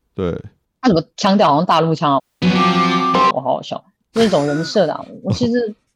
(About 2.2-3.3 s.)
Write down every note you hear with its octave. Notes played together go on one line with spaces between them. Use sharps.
F#3 B3 C#4
F3 C4 D6
G3 C4